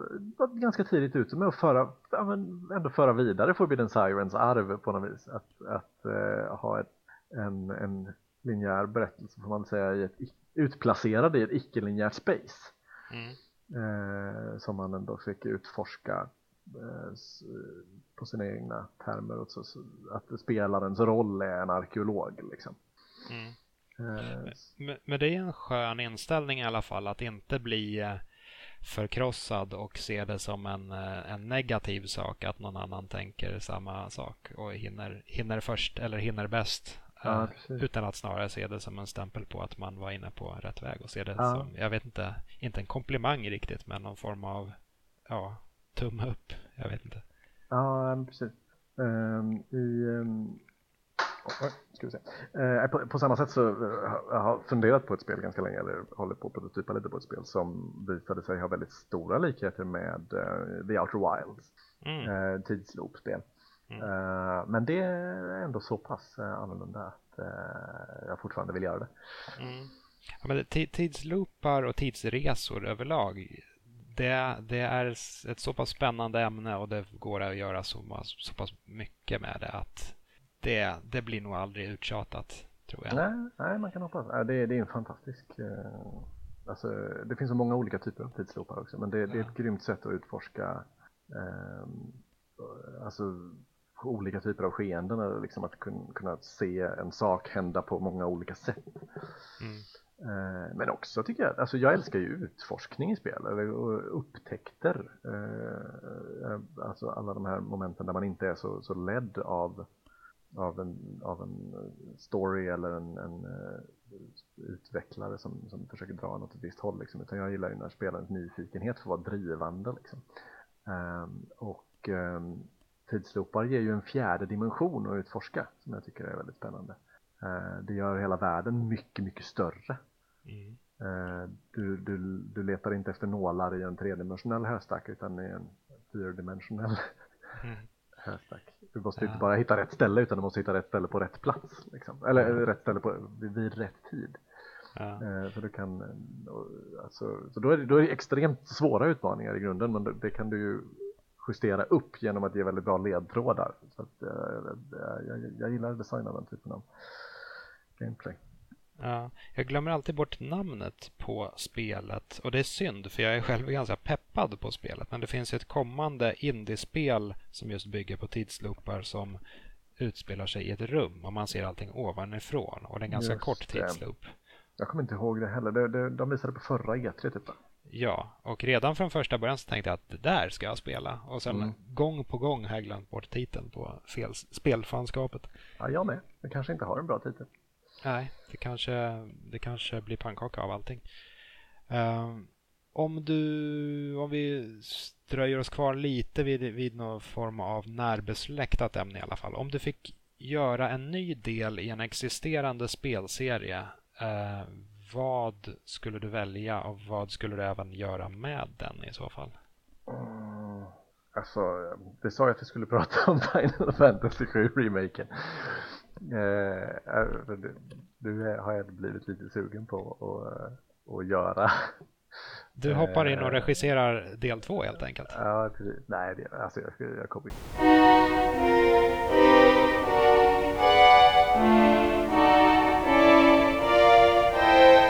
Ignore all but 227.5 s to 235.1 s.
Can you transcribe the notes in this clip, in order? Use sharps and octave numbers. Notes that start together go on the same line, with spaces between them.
D#4 F#4 B4
C4 F4 A#4
C4 D#4 G4 B4 D#5
D4 F#4 A#4
G#4 B4 D5 F#5
A3 D4 F4
D#4 F#4 A4 D5
C#4 E4 A4 D5
F4 A#4 D5 F5
E4 A4 C5 D#5 G5